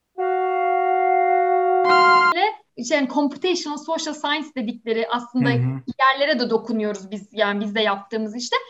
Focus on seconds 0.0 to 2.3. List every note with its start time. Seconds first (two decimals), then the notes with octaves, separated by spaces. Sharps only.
0.18 F#4 F5
1.85 C6 F6